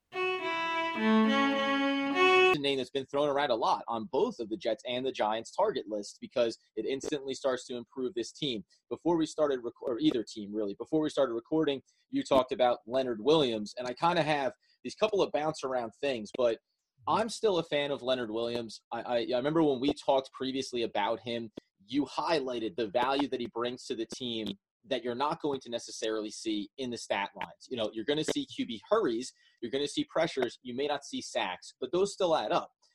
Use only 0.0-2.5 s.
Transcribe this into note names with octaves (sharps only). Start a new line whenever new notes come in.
F#4
E4
A3
C#4
C#4
F#4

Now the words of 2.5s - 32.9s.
a name that's been thrown around a lot on both of the Jets and the Giants target lists because it instantly starts to improve this team. Before we started, rec- or either team really, before we started recording, you talked about Leonard Williams, and I kind of have these couple of bounce around things, but I'm still a fan of Leonard Williams. I, I, I remember when we talked previously about him, you highlighted the value that he brings to the team that you're not going to necessarily see in the stat lines. You know, you're going to see QB hurries, you're going to see pressures, you may not see sacks, but those still add up.